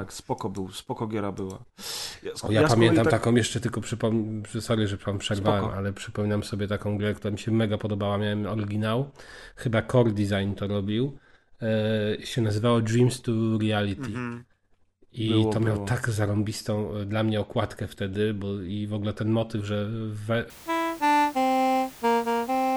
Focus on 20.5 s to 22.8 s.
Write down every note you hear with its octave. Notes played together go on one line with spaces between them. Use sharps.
E4
D4
C4
A#3
A#3
C4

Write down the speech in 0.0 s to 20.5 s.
tak. Spoko był, spoko giera była. Ja, O, ja kolei pamiętam tak- taką jeszcze, tylko przypomnę, sorry, że wam przerwałem, Spoko. ale przypominam sobie taką grę, która mi się mega podobała. Miałem oryginał, chyba Core Design to robił. E, się nazywało Dreams to Reality. Mhm. I Było, to miał było. tak zarąbistą e, dla mnie okładkę wtedy, bo i w ogóle ten motyw, że we,